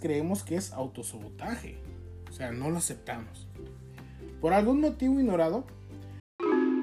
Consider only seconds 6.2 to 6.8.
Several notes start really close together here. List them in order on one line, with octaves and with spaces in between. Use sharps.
F4 G#4 D#4 F#4 C4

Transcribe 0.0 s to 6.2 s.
creemos que es autosabotaje. O sea, no lo aceptamos. Por algún motivo ignorado,